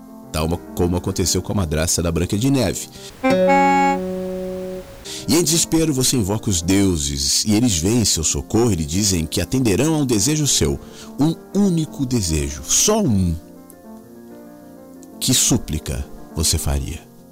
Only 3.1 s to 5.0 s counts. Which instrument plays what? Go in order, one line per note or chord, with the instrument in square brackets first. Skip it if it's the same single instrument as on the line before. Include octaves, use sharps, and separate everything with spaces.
[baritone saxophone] C4
[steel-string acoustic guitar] F#3
[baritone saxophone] C#4